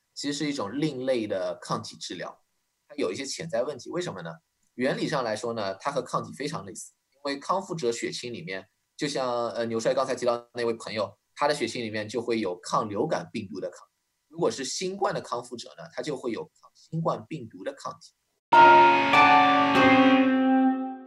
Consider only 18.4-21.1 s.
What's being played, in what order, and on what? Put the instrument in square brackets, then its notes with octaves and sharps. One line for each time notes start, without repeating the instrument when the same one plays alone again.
[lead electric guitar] C#4 A4 [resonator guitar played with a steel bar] F4 D#5 [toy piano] A#5
[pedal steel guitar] D5 [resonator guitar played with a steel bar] F#5 G#5 A5
[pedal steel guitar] C4 [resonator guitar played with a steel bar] F#4 G#4 C5